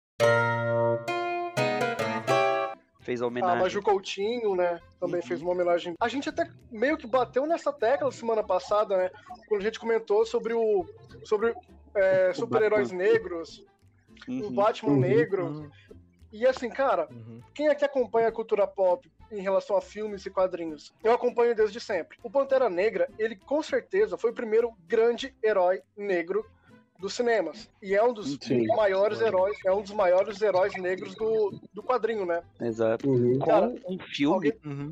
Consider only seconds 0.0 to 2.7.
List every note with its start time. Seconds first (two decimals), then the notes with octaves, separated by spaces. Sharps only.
0.20 A#2 A#4
1.08 F4
1.57 G#3 B3 D#4
1.81 A#3 B4
1.99 A2 A#3
2.27 E4 G4 C#5